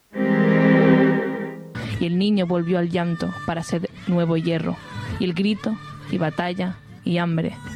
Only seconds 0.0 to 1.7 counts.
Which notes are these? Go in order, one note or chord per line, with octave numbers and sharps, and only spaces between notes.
E3 G3 G#3 C4 G4 A#4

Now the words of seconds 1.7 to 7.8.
y el niño volvió al llanto para ser nuevo hierro, y el grito, y batalla, y hambre,